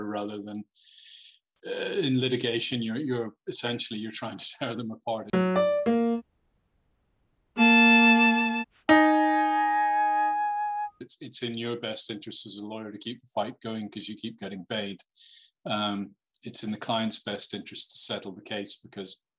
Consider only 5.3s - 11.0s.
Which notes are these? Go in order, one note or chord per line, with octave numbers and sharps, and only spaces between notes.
F#3
D5
A#3
A#3 A5
D#4 G#5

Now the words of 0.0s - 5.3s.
rather than uh, in litigation, you're you're essentially you're trying to tear them apart.